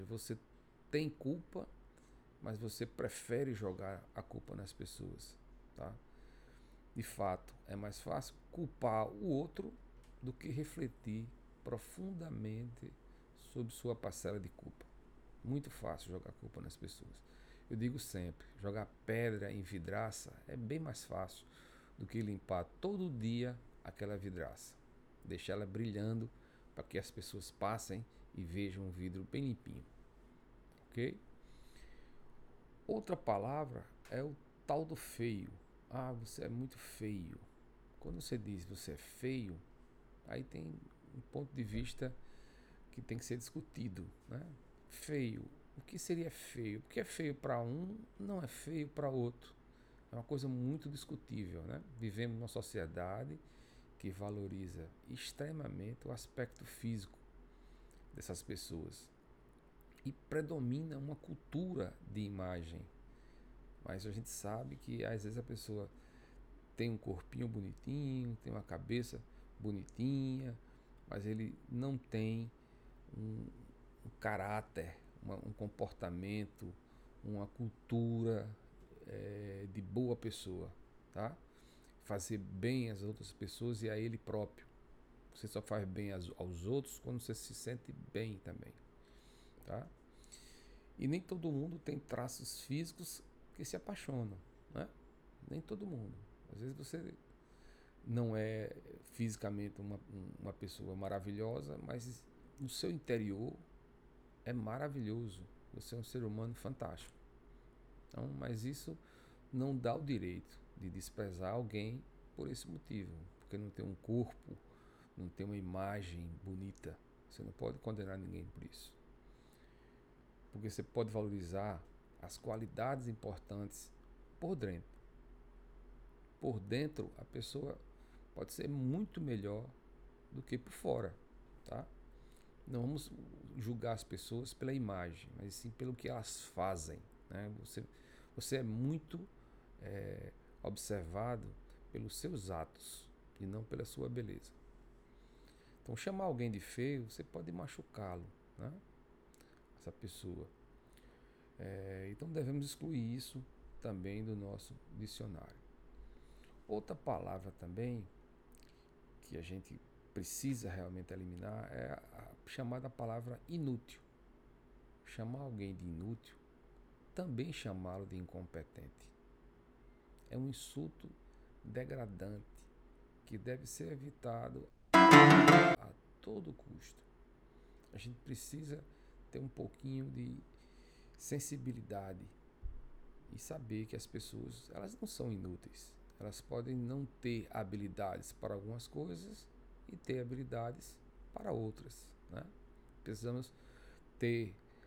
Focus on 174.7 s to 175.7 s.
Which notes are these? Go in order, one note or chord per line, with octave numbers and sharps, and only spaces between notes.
F#2 E4
D3 F3
F#2
D3
F3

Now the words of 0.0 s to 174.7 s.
você tem culpa, mas você prefere jogar a culpa nas pessoas, tá? De fato, é mais fácil culpar o outro do que refletir profundamente sobre sua parcela de culpa. Muito fácil jogar culpa nas pessoas. Eu digo sempre, jogar pedra em vidraça é bem mais fácil do que limpar todo dia aquela vidraça. Deixar ela brilhando para que as pessoas passem e vejam o vidro bem limpinho. Ok? Outra palavra é o tal do feio. Ah, você é muito feio. Quando você diz você é feio, aí tem um ponto de vista que tem que ser discutido, né? Feio. O que seria feio? O que é feio para um não é feio para outro. É uma coisa muito discutível, né? Vivemos numa sociedade que valoriza extremamente o aspecto físico dessas pessoas e predomina uma cultura de imagem. Mas a gente sabe que às vezes a pessoa tem um corpinho bonitinho, tem uma cabeça bonitinha, mas ele não tem um, um caráter, uma, um comportamento, uma cultura é, de boa pessoa, tá? Fazer bem às outras pessoas e a ele próprio. Você só faz bem aos outros quando você se sente bem também, tá? E nem todo mundo tem traços físicos que se apaixonam, né? Nem todo mundo. Às vezes você não é fisicamente uma, uma pessoa maravilhosa, mas no seu interior é maravilhoso. Você é um ser humano fantástico. Então, mas isso não dá o direito de desprezar alguém por esse motivo, porque não tem um corpo, não tem uma imagem bonita. Você não pode condenar ninguém por isso. Porque você pode valorizar as qualidades importantes por dentro. Por dentro, a pessoa pode ser muito melhor do que por fora, tá? Não vamos julgar as pessoas pela imagem, mas sim pelo que elas fazem. Né? Você, você é muito é, observado pelos seus atos e não pela sua beleza. Então, chamar alguém de feio, você pode machucá-lo, né? essa pessoa. É, então, devemos excluir isso também do nosso dicionário. Outra palavra também que a gente precisa realmente eliminar é a chamada palavra inútil. Chamar alguém de inútil, também chamá-lo de incompetente. É um insulto degradante que deve ser evitado